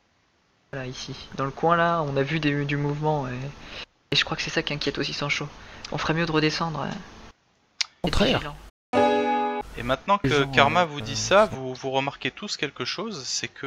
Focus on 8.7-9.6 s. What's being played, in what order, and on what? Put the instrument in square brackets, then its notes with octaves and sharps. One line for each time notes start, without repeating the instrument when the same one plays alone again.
[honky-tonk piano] B3 D4 G#4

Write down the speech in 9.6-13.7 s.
Et maintenant que Karma vous dit ça, vous, vous remarquez tous quelque chose, c'est que